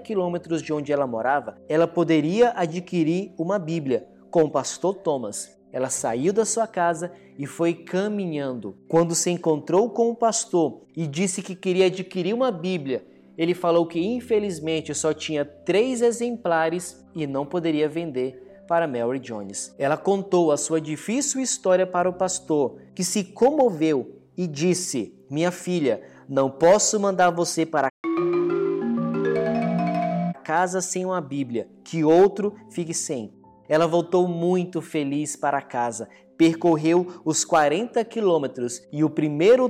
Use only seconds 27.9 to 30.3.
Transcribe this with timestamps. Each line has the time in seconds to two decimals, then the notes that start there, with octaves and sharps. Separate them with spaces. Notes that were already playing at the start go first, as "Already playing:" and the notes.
28.04 E4
28.17 E3 F4
28.33 D4 F4
28.50 D4 G4
28.66 D4
28.82 A#3
28.97 E3
29.14 D4 G4
29.25 A#4
29.31 E3 E5
29.46 A#3 E5
29.55 F5
29.62 F3 E5
29.79 D4 F5
29.87 E5
29.95 D4 F5
30.02 E5
30.11 F3